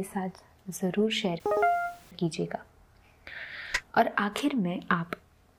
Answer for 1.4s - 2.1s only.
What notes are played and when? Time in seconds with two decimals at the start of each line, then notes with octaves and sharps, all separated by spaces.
1.46 G#4
1.51 D#5
1.57 G#4
1.62 F5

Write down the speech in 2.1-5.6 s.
कीजिएगा। और आखिर में आप